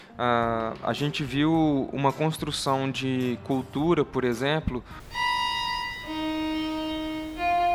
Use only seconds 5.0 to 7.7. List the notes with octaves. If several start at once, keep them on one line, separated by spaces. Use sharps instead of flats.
A#5 B5
D#4
F4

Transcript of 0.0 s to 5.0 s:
uh, a gente viu uma construção de cultura, por exemplo,